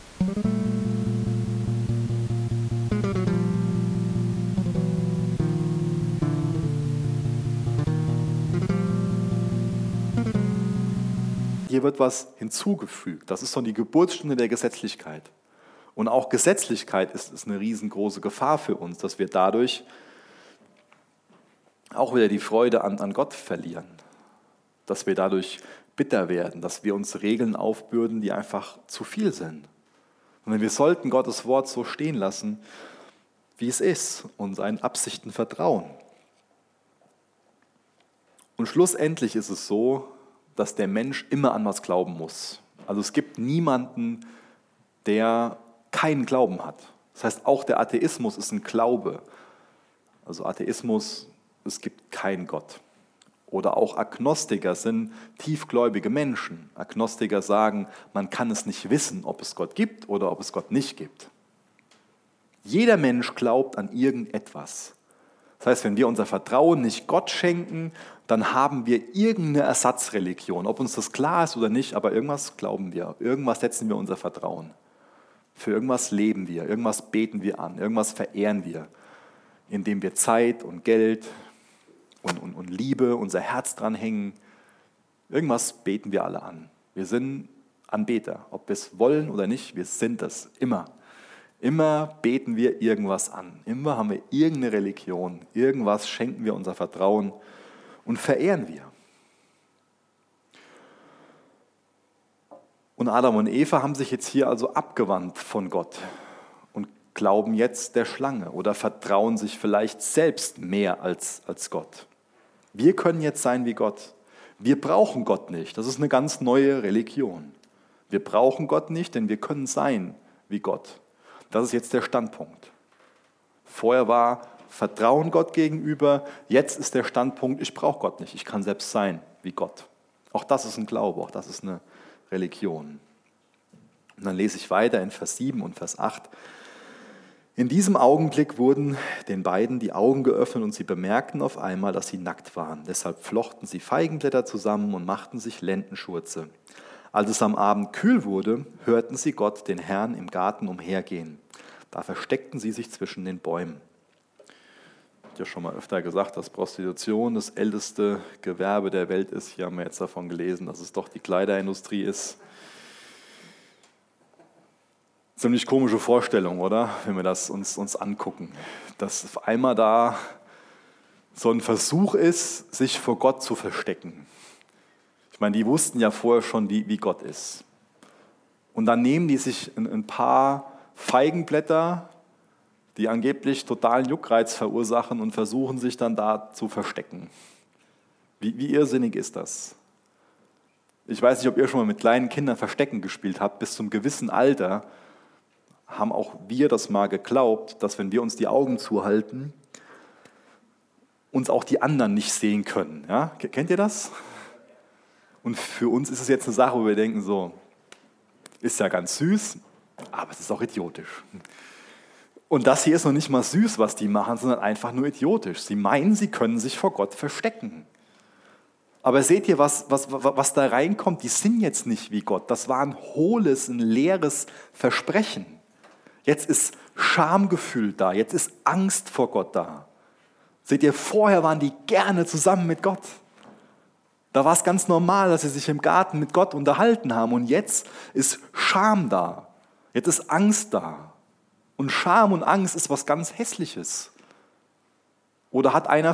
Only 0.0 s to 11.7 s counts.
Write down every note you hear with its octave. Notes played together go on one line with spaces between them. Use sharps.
F#3
G3
G#3
A#2 G3 A3
A#2
A#2
A#2
A#2
A#2
A#2
A#2
A#2
A#2
A#2
A#2
A#2 G#3
G3
A#2 F#3
F3 G3
A#2
A#2
A#2
A#2
A#2
A#2
A#2 F#3
F3
A#2 E3 F#3
A#2
A#2
A#2 D#3 F3
A#2
A#2
A#2
A#2 D3 E3
A#2
D#3
A#2 D3
A#2
A#2
A#2
A#2
A#2
D3
A#2 D#3
A#2
A#2
A#2 F3
F#3
A#2 F3 G3
A#2
A#2
A#2
A#2
A#2
A#2
A#2 A#3
A3
B2 F#3 G#3
B2
B2
B2
B2
B2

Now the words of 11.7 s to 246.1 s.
hier wird was hinzugefügt. Das ist so die Geburtsstunde der Gesetzlichkeit. Und auch Gesetzlichkeit ist, ist eine riesengroße Gefahr für uns, dass wir dadurch auch wieder die Freude an, an Gott verlieren. Dass wir dadurch bitter werden, dass wir uns Regeln aufbürden, die einfach zu viel sind. Und wir sollten Gottes Wort so stehen lassen, wie es ist und seinen Absichten vertrauen. Und schlussendlich ist es so, dass der Mensch immer an was glauben muss. Also es gibt niemanden, der keinen Glauben hat. Das heißt, auch der Atheismus ist ein Glaube. Also Atheismus, es gibt keinen Gott. Oder auch Agnostiker sind tiefgläubige Menschen. Agnostiker sagen, man kann es nicht wissen, ob es Gott gibt oder ob es Gott nicht gibt. Jeder Mensch glaubt an irgendetwas. Das heißt, wenn wir unser Vertrauen nicht Gott schenken, dann haben wir irgendeine Ersatzreligion. Ob uns das klar ist oder nicht, aber irgendwas glauben wir. Irgendwas setzen wir unser Vertrauen. Für irgendwas leben wir, irgendwas beten wir an, irgendwas verehren wir, indem wir Zeit und Geld und, und, und Liebe, unser Herz dran hängen. Irgendwas beten wir alle an. Wir sind Anbeter, ob wir es wollen oder nicht, wir sind das immer. Immer beten wir irgendwas an. Immer haben wir irgendeine Religion. Irgendwas schenken wir unser Vertrauen und verehren wir. Und Adam und Eva haben sich jetzt hier also abgewandt von Gott und glauben jetzt der Schlange oder vertrauen sich vielleicht selbst mehr als, als Gott. Wir können jetzt sein wie Gott. Wir brauchen Gott nicht. Das ist eine ganz neue Religion. Wir brauchen Gott nicht, denn wir können sein wie Gott. Das ist jetzt der Standpunkt. Vorher war Vertrauen Gott gegenüber, jetzt ist der Standpunkt, ich brauche Gott nicht, ich kann selbst sein wie Gott. Auch das ist ein Glaube, auch das ist eine Religion. Und dann lese ich weiter in Vers 7 und Vers 8. In diesem Augenblick wurden den beiden die Augen geöffnet und sie bemerkten auf einmal, dass sie nackt waren. Deshalb flochten sie Feigenblätter zusammen und machten sich Lendenschurze. Als es am Abend kühl wurde, hörten sie Gott, den Herrn, im Garten umhergehen. Da versteckten sie sich zwischen den Bäumen. Habe ja schon mal öfter gesagt, dass Prostitution das älteste Gewerbe der Welt ist. Hier haben wir jetzt davon gelesen, dass es doch die Kleiderindustrie ist. Ziemlich komische Vorstellung, oder? Wenn wir das uns, uns angucken. Dass auf einmal da so ein Versuch ist, sich vor Gott zu verstecken. Ich meine, die wussten ja vorher schon, wie, wie Gott ist. Und dann nehmen die sich ein, ein paar Feigenblätter, die angeblich totalen Juckreiz verursachen und versuchen sich dann da zu verstecken. Wie, wie irrsinnig ist das? Ich weiß nicht, ob ihr schon mal mit kleinen Kindern Verstecken gespielt habt. Bis zum gewissen Alter haben auch wir das mal geglaubt, dass wenn wir uns die Augen zuhalten, uns auch die anderen nicht sehen können. Ja? Kennt ihr das? Und für uns ist es jetzt eine Sache, wo wir denken, so, ist ja ganz süß, aber es ist auch idiotisch. Und das hier ist noch nicht mal süß, was die machen, sondern einfach nur idiotisch. Sie meinen, sie können sich vor Gott verstecken. Aber seht ihr, was, was, was da reinkommt? Die sind jetzt nicht wie Gott. Das war ein hohles, ein leeres Versprechen. Jetzt ist Schamgefühl da. Jetzt ist Angst vor Gott da. Seht ihr, vorher waren die gerne zusammen mit Gott. Da war es ganz normal, dass sie sich im Garten mit Gott unterhalten haben. Und jetzt ist Scham da. Jetzt ist Angst da. Und Scham und Angst ist was ganz Hässliches. Oder hat einer